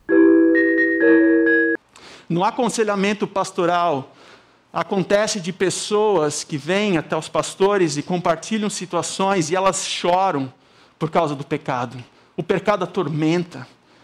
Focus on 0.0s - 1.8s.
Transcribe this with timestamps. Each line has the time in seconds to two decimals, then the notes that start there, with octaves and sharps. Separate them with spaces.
0.09 E4 G4 B4 G#6
0.55 A#6
0.78 A#6
1.00 E4 A#4 C#5 G#6
1.46 G#6